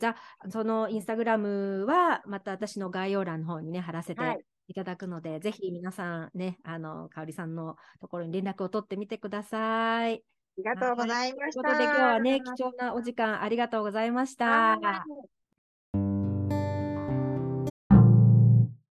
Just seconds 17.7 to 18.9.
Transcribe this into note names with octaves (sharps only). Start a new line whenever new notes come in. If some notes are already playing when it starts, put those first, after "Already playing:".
A#2 D3 F3 G3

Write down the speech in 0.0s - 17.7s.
じゃあ、そのインスタグラムは、また私の概要欄の方にね、貼らせていただくので、はい、ぜひ皆さんね、あの、かおりさんのところに連絡を取ってみてください。ありがとうございました。ということで、今日はね、貴重なお時間ありがとうございました。